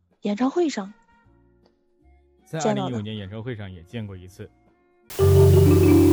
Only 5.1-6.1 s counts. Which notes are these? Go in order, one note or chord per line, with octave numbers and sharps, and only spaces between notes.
F#2 C#3 E3 G4
G4
F#4
D4
E4
E4
D4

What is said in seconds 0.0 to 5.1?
演唱会上，在二零一五年演唱会上也见过一次。